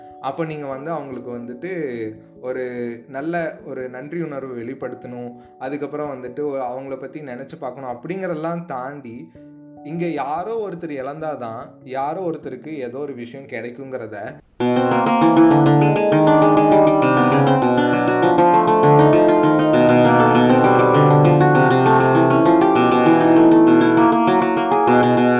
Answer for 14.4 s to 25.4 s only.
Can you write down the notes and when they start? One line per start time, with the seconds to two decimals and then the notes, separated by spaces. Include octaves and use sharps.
14.60 B2
14.76 C4
14.91 A#3
15.06 A#3
15.21 E3
15.36 E3
15.51 D3
15.66 D3
15.81 G#3
15.96 G#3
16.12 D#3
16.27 D4
16.42 G#3
16.57 G#3
16.72 G3
16.87 G3
17.02 C3
17.17 B3
17.32 C#3
17.47 C4
17.62 B2
17.77 D4
17.93 F#3
18.07 F#4
18.22 F3
18.38 F3
18.53 A3
18.67 A3
18.83 D3
18.99 D#4
19.13 F3
19.28 F4
19.43 D#3
19.59 D#4
19.73 B2
19.89 B2
20.05 A#3
20.20 A4
20.35 B2
20.49 C4
20.64 G3
20.79 G3
20.94 D3
21.10 D3
21.25 F3
21.40 F#4
21.55 C3
21.70 C3
21.86 A3
22.00 A3
22.15 E3
22.30 C#4
22.45 F3
22.61 G4
22.75 B2
22.91 B2
23.06 E3
23.21 D#4
23.36 A3
23.51 A3
23.67 B2
23.81 E4
23.97 A#3
24.12 A#3
24.27 F#3
24.42 F#3
24.57 A#3
24.71 G#4
24.87 B2
25.03 B2
25.17 B2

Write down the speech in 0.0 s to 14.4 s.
அப்போ நீங்கள் வந்து அவங்களுக்கு வந்துட்டு ஒரு நல்ல ஒரு நன்றி உணர்வு வெளிப்படுத்தணும். அதுக்கப்புறம் வந்துட்டு அவங்கள பற்றி நினச்சி பார்க்கணும் அப்படிங்கிறதெல்லாம் தாண்டி இங்கே யாரோ ஒருத்தர் இழந்தாதான் யாரோ ஒருத்தருக்கு ஏதோ ஒரு விஷயம் கிடைக்குங்கிறத